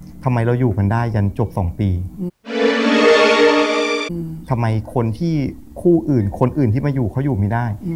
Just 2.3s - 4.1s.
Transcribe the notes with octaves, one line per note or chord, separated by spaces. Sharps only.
A3 A#3 C#4 B4 D5
D4 G#4 A#4 D#5 A5 C#6
D6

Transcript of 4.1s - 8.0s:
ทำไมคนที่คู่อื่น คนอื่นที่มาอยู่เขาอยู่ไม่ได้